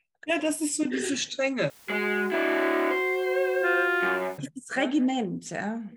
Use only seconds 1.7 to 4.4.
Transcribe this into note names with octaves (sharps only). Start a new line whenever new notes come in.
G#3 F#4
D4 E4
C5
F4
F#2